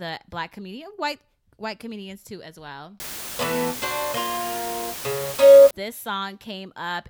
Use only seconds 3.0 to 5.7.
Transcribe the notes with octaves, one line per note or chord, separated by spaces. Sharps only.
E3 G#3 A3 B3
D4 F#4 C5
A#3 F4
C#3
C#4 D#4 C#5 D#5